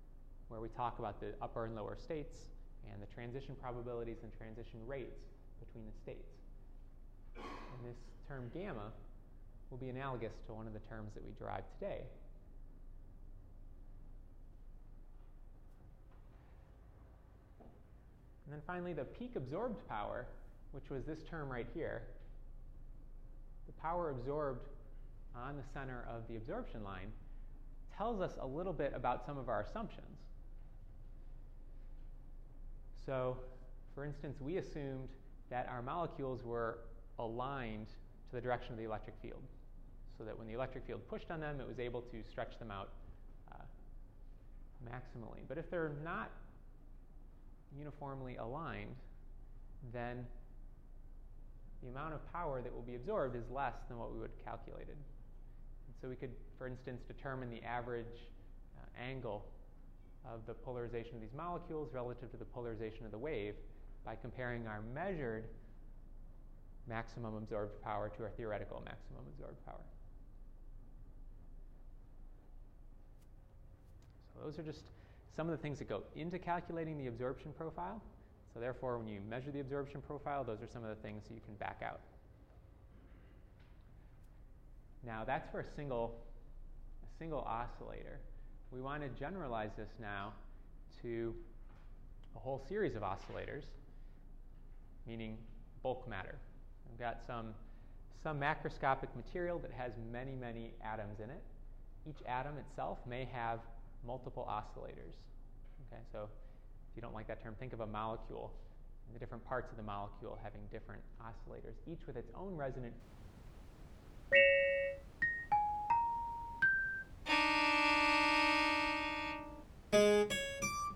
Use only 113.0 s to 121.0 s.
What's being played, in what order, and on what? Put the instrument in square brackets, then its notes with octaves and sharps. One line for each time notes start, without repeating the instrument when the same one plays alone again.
[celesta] C#5 A#6 B6 C#7 E7 F7
A#6
G#5
A#5
G6
[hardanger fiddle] D4 D#4
[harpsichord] G#3
C#5
D6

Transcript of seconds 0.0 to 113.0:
where we talk about the upper and lower states and the transition probabilities and transition rates between the states. And this term gamma will be analogous to one of the terms that we derive today. And then finally, the peak absorbed power, which was this term right here, the power absorbed on the center of the absorption line, tells us a little bit about some of our assumptions. So, for instance, we assumed that our molecules were aligned to the direction of the electric field so that when the electric field pushed on them, it was able to stretch them out uh, maximally. But if they're not uniformly aligned, then the amount of power that will be absorbed is less than what we would have calculated. And so we could, for instance, determine the average uh, angle of the polarization of these molecules relative to the polarization of the wave by comparing our measured maximum absorbed power to our theoretical maximum absorbed power. Those are just some of the things that go into calculating the absorption profile. So therefore, when you measure the absorption profile, those are some of the things that you can back out. Now that's for a single, a single oscillator. We want to generalize this now to a whole series of oscillators, meaning bulk matter. I've got some, some macroscopic material that has many, many atoms in it. Each atom itself may have multiple oscillators. Okay, so if you don't like that term, think of a molecule and the different parts of the molecule having different oscillators, each with its own resonant